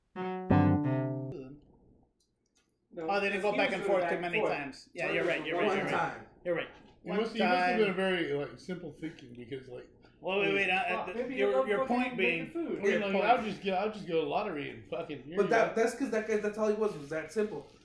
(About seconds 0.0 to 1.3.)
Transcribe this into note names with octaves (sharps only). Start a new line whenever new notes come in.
F#3
G2 D3 D#3 F#3 C4
C3